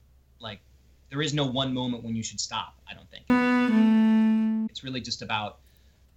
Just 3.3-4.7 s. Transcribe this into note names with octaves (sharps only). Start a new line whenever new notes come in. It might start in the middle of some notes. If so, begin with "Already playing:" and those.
Already playing: B3
A3